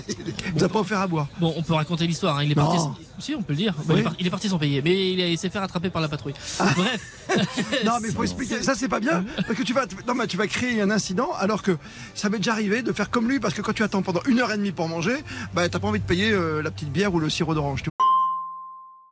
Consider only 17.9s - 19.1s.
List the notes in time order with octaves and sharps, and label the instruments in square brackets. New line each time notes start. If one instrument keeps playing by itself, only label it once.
[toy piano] C6